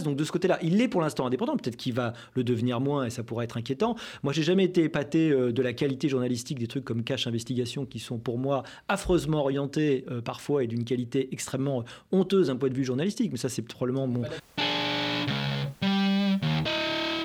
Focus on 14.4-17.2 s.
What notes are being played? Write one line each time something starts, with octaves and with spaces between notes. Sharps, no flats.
D4 G#4
C#3 G#3
G3
D#2
E4 D#5